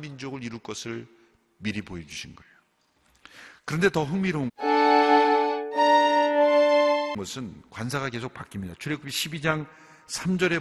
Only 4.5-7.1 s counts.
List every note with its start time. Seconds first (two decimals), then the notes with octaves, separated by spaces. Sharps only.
4.62 D4 A4 F#5 G#5
5.76 D4 A#5
6.39 A5 C6